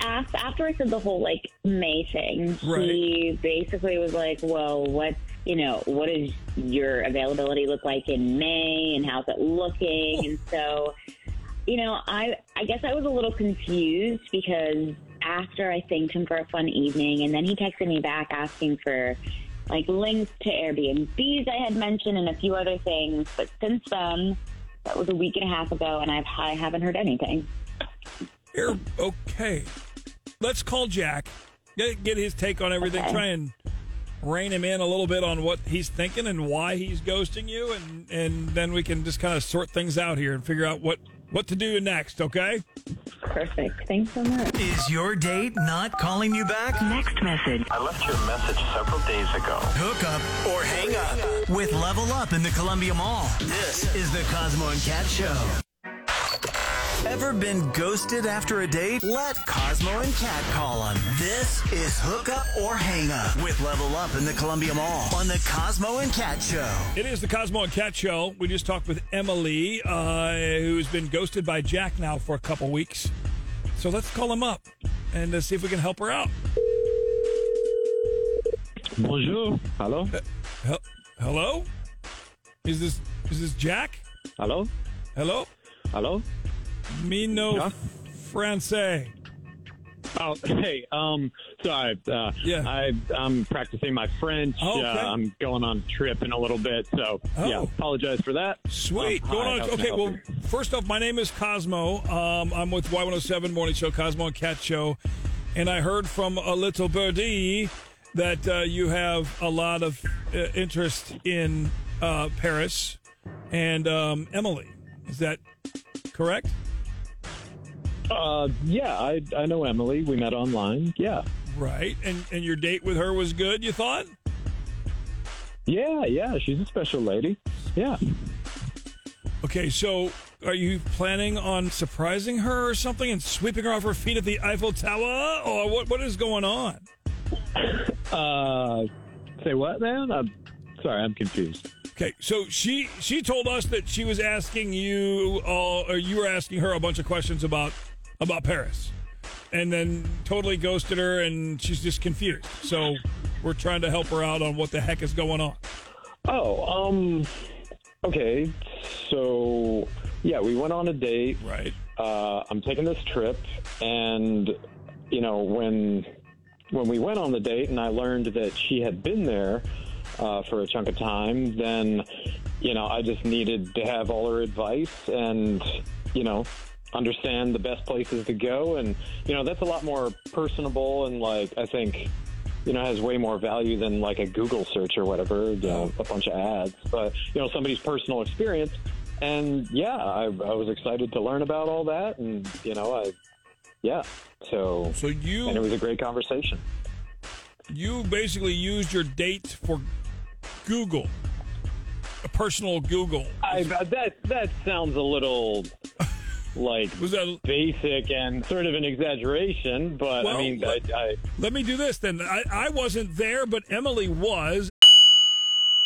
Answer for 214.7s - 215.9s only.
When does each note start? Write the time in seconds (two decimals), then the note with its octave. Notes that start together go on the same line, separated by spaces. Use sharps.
214.82 F#7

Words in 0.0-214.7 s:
asked after I said the whole like May thing. He basically was like, "Well, what you know, what does your availability look like in May, and how's it looking?" And so, you know, I I guess I was a little confused because after I thanked him for a fun evening, and then he texted me back asking for like links to Airbnbs I had mentioned and a few other things. But since then, that was a week and a half ago, and I've I haven't heard anything. Air, okay, let's call Jack. Get, get his take on everything. Okay. Try and rein him in a little bit on what he's thinking and why he's ghosting you, and and then we can just kind of sort things out here and figure out what what to do next. Okay. Perfect. Thanks so much. Is your date not calling you back? Next message. I left you a message several days ago. Hook up or hang up with Level Up in the Columbia Mall. This is the Cosmo and Cat Show. Ever been ghosted after a date? Let Cosmo and Cat call him. This is Hook Up or Hang Up with Level Up in the Columbia Mall on the Cosmo and Cat Show. It is the Cosmo and Cat Show. We just talked with Emily, uh, who's been ghosted by Jack now for a couple weeks. So let's call him up and uh, see if we can help her out. Bonjour. Hello. Hel- Hello? Is this is this Jack? Hello. Hello? Hello. Me no Yeah? francais. Oh, hey. Um, sorry. Uh, Yeah. I I'm practicing my French. Oh, okay. uh, I'm going on a trip in a little bit, so Oh. yeah. Apologize for that. Sweet. Um, Going hi, on. how can I Okay, well, you? first off, my name is Cosmo. Um, I'm with Y107 Morning Show, Cosmo and Cat Show. And I heard from a little birdie that uh, you have a lot of uh, interest in uh, Paris and um, Emily. Is that correct? Uh, yeah. I I know Emily. We met online. Yeah. Right. And and your date with her was good, you thought? Yeah. Yeah. She's a special lady. Yeah. Okay, so are you planning on surprising her or something and sweeping her off her feet at the Eiffel Tower? Or what, what is going on? Uh, say what, man? I'm sorry. I'm confused. Okay, so she she told us that she was asking you all, or you were asking her a bunch of questions about about Paris, and then totally ghosted her, and she's just confused. So we're trying to help her out on what the heck is going on. Oh, um, okay. So, yeah, we went on a date. Right. Uh, I'm taking this trip, and you know when when we went on the date, and I learned that she had been there uh, for a chunk of time, then you know I just needed to have all her advice, and you know understand the best places to go, and you know that's a lot more personable and like I think you know has way more value than like a Google search or whatever, you know, a bunch of ads. But you know somebody's personal experience, and yeah, I, I was excited to learn about all that, and you know I yeah, so So you and it was a great conversation. you basically used your date for Google, a personal Google. I, that that sounds a little like Was that? basic and sort of an exaggeration, but Well, I mean, I, let- I, Let me do this then. I, I wasn't there, but Emily was.